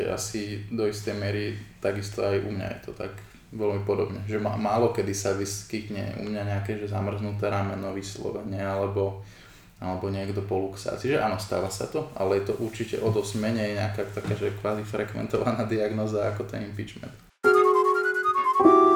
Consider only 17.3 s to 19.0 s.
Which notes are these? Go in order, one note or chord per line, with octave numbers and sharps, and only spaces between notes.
F#4 G#4 F6
D#6
C#6
C6
C#6
F6
F#6
F#6
D#6
C#6
C6
C#6
G4
E4 F#4 D6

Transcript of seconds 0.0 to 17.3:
asi do istej miery takisto aj u mňa je to tak veľmi podobne, že málo kedy sa vyskytne u mňa nejaké že zamrznuté rameno vyslovene, alebo alebo niekto po luxácii, že áno, stáva sa to, ale je to určite o dosť menej nejaká taká, že kvázi frekventovaná diagnoza ako ten impeachment.